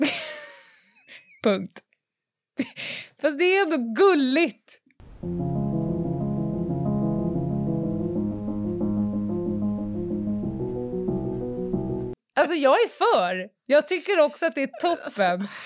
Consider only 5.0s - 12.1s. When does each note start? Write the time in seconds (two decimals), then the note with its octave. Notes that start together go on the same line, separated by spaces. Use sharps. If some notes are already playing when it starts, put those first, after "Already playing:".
5.23 F2
5.39 C#3
5.55 G#3
5.72 E3
5.88 F2
6.04 C#3
6.20 G#3
6.37 E3
6.53 F2
6.69 C#3
6.85 G#3
7.02 E3
7.18 F2
7.34 C#3
7.50 G#3
7.67 E3
7.83 G#2
7.99 F3
8.15 G#2
8.31 G#3
8.48 G#2
8.64 F3
8.81 G#2
8.97 G#3
9.13 G#2
9.29 F3
9.46 G#2
9.62 G#3
9.78 G#2
9.94 F3
10.10 G#2
10.27 G#3
10.43 C2
10.59 B2
10.76 B3
10.92 F#3
11.08 C2
11.24 B2
11.41 B3
11.57 F#3
11.73 C2
11.89 B2